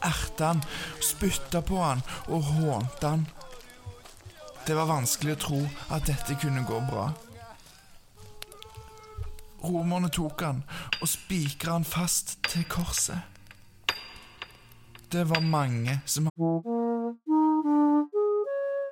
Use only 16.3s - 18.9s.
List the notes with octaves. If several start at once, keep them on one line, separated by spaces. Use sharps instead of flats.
E3
A#3
D#4
D4
G#4
C#5